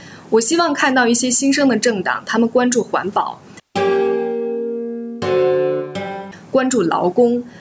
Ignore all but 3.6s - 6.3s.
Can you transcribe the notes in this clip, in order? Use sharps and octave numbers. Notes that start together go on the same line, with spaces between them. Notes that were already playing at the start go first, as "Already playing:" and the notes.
A#3 C#4 G4
D3 F#4 C5
G3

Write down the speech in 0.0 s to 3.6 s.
我希望看到一些新生的政党，他们关注环保，